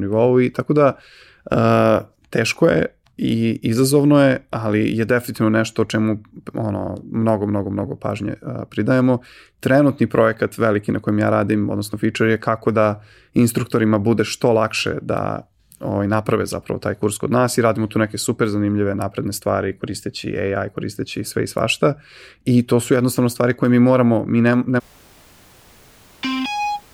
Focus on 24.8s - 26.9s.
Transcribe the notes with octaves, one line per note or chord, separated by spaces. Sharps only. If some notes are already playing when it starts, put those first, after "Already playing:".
C4
G#5